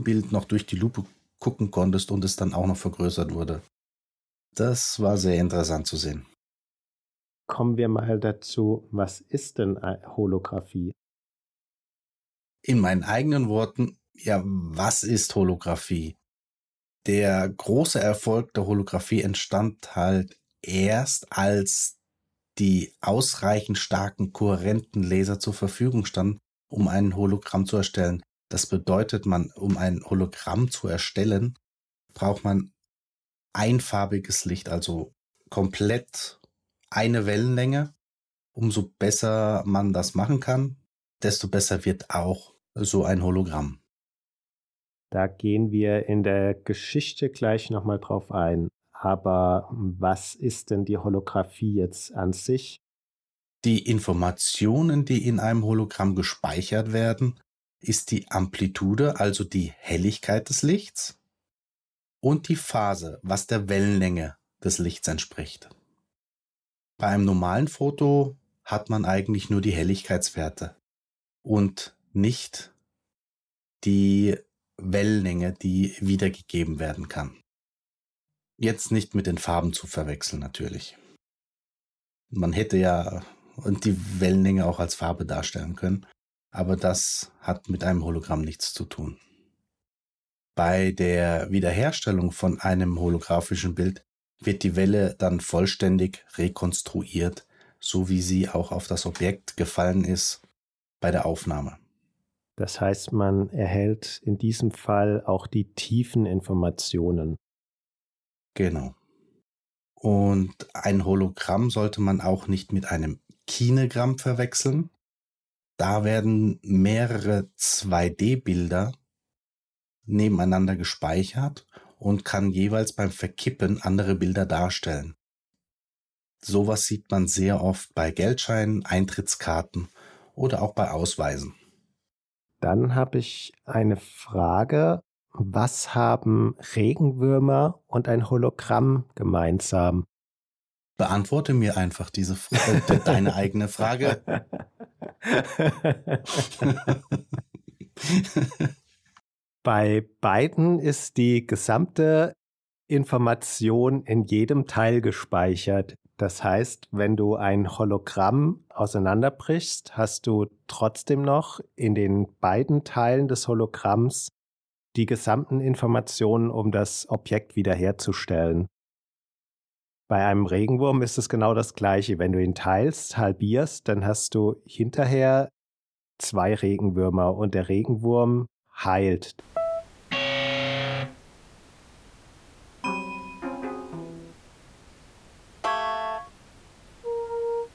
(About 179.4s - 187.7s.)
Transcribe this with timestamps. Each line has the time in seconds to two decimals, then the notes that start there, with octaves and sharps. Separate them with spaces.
179.56 E5
180.12 C3 C#5
182.84 F#3 G3 C4 B5 D#7
183.42 C4 C#4 F4
183.62 C4 F#4 G#4
183.93 E3
185.64 A3 G4 F5 C#6 G#6
187.05 A#4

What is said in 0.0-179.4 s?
Bild noch durch die Lupe gucken konntest und es dann auch noch vergrößert wurde. Das war sehr interessant zu sehen. Kommen wir mal dazu, was ist denn Holographie? In meinen eigenen Worten, ja, was ist Holographie? Der große Erfolg der Holographie entstand halt erst, als die ausreichend starken, kohärenten Laser zur Verfügung standen, um ein Hologramm zu erstellen. Das bedeutet, man, um ein Hologramm zu erstellen, braucht man einfarbiges Licht, also komplett eine Wellenlänge umso besser man das machen kann, desto besser wird auch so ein Hologramm. Da gehen wir in der Geschichte gleich nochmal drauf ein. Aber was ist denn die Holographie jetzt an sich? Die Informationen, die in einem Hologramm gespeichert werden, ist die Amplitude, also die Helligkeit des Lichts und die Phase, was der Wellenlänge des Lichts entspricht. Bei einem normalen Foto hat man eigentlich nur die Helligkeitswerte und nicht die Wellenlänge, die wiedergegeben werden kann. Jetzt nicht mit den Farben zu verwechseln natürlich. Man hätte ja die Wellenlänge auch als Farbe darstellen können, aber das hat mit einem Hologramm nichts zu tun. Bei der Wiederherstellung von einem holographischen Bild wird die Welle dann vollständig rekonstruiert, so wie sie auch auf das Objekt gefallen ist bei der Aufnahme. Das heißt, man erhält in diesem Fall auch die tiefen Informationen. Genau. Und ein Hologramm sollte man auch nicht mit einem Kinegramm verwechseln. Da werden mehrere 2D-Bilder nebeneinander gespeichert und kann jeweils beim Verkippen andere Bilder darstellen. Sowas sieht man sehr oft bei Geldscheinen, Eintrittskarten oder auch bei Ausweisen. Dann habe ich eine Frage. Was haben Regenwürmer und ein Hologramm gemeinsam? Beantworte mir einfach diese Frage, äh, deine eigene Frage. Bei beiden ist die gesamte Information in jedem Teil gespeichert. Das heißt, wenn du ein Hologramm auseinanderbrichst, hast du trotzdem noch in den beiden Teilen des Hologramms die gesamten Informationen, um das Objekt wiederherzustellen. Bei einem Regenwurm ist es genau das gleiche. Wenn du ihn teilst, halbierst, dann hast du hinterher zwei Regenwürmer und der Regenwurm heilt,